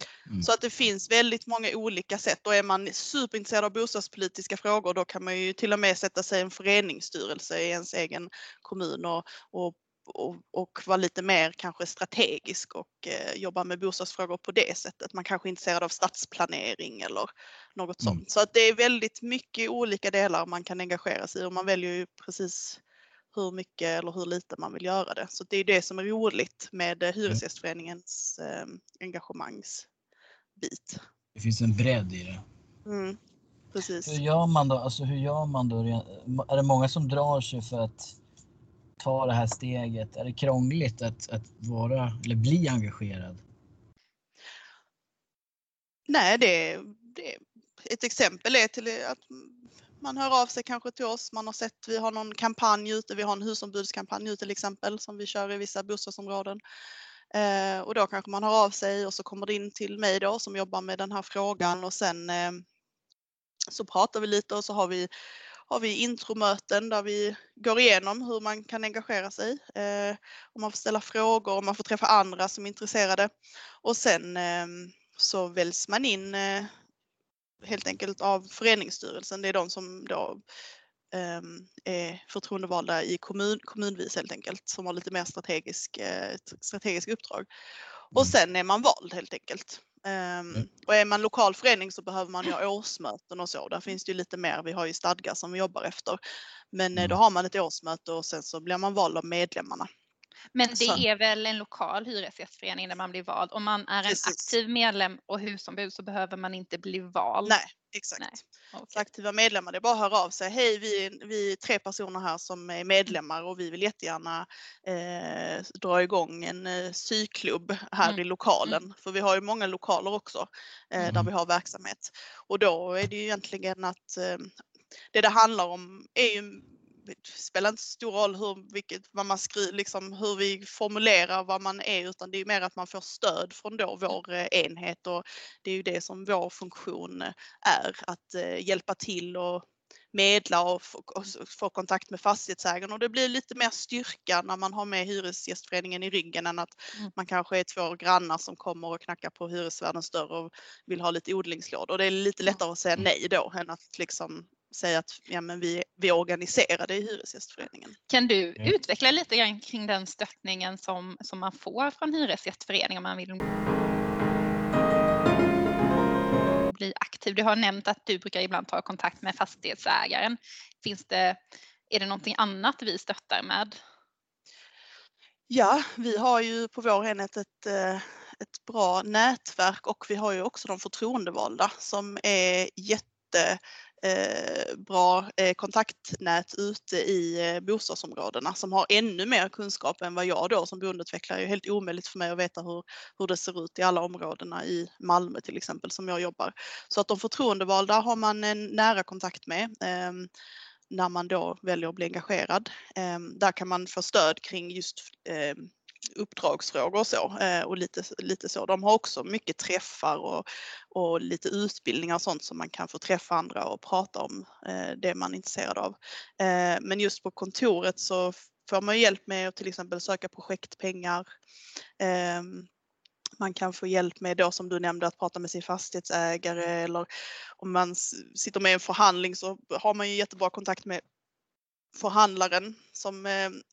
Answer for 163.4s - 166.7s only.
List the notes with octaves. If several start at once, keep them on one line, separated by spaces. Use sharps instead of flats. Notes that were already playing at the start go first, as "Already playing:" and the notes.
Already playing: F1 F2 D#3 G#3
F1 F2 D#3 G#3
F1 F2 D#3 G#3
F1 F2 D#3 G#3 D#5
D#5
D#5
F#2 C#3 F3 G#3 F4
F4
F4
F#2 C#3 F3 G#3 G#4
C5
A#4
C5
F#2 C#3 F3 G#3 C5
C#5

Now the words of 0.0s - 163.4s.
Mm. Så att det finns väldigt många olika sätt och är man superintresserad av bostadspolitiska frågor då kan man ju till och med sätta sig i en föreningsstyrelse i ens egen kommun och, och och, och vara lite mer kanske strategisk och eh, jobba med bostadsfrågor på det sättet. Man kanske är intresserad av stadsplanering eller något mm. sånt. Så att det är väldigt mycket olika delar man kan engagera sig i och man väljer ju precis hur mycket eller hur lite man vill göra det. Så det är det som är roligt med mm. Hyresgästföreningens eh, engagemangsbit. Det finns en bredd i det. Mm, precis. Hur gör man då? Alltså hur gör man då? Är det många som drar sig för att ta det här steget? Är det krångligt att, att vara eller bli engagerad? Nej, det, det, ett exempel är till att man hör av sig kanske till oss. Man har sett, vi har någon kampanj ute, vi har en husombudskampanj ute till exempel som vi kör i vissa bostadsområden. Eh, och då kanske man hör av sig och så kommer det in till mig då som jobbar med den här frågan och sen eh, så pratar vi lite och så har vi har vi intromöten där vi går igenom hur man kan engagera sig. Eh, och man får ställa frågor och man får träffa andra som är intresserade. Och sen eh, så väljs man in eh, helt enkelt av föreningsstyrelsen. Det är de som då ehm, är förtroendevalda i kommun, kommunvis helt enkelt som har lite mer strategisk, eh, strategisk uppdrag. Och sen är man vald helt enkelt. Um, och är man lokal förening så behöver man ju ha årsmöten och så. Där finns det ju lite mer. Vi har ju stadgar som vi jobbar efter. Men eh, då mm. har man ett årsmöte och sen så blir man vald av medlemmarna. Men det så. är väl en lokal hyresgästförening där man blir vald. Om man är en Precis. aktiv medlem och husombud så behöver man inte bli vald. Nej, exakt. Nej. Okay. aktiva medlemmar, det är bara att höra av sig. Hej, vi, vi är tre personer här som är medlemmar och vi vill jättegärna eh, dra igång en eh, syklubb här mm. i lokalen. Mm. För vi har ju många lokaler också eh, mm. där vi har verksamhet. Och då är det ju egentligen att eh, det det handlar om är ju spelar inte så stor roll hur, vilket, vad man skriver, liksom, hur vi formulerar vad man är utan det är mer att man får stöd från då vår eh, enhet och det är ju det som vår funktion eh, är att eh, hjälpa till och medla och få, och få kontakt med fastighetsägaren och det blir lite mer styrka när man har med Hyresgästföreningen i ryggen än att mm. man kanske är två grannar som kommer och knackar på hyresvärdens dörr och vill ha lite odlingslådor. Det är lite lättare att säga nej då än att liksom säga att ja, men vi, vi är organiserade i Hyresgästföreningen. Kan du mm. utveckla lite grann kring den stöttningen som, som man får från Hyresgästföreningen om man vill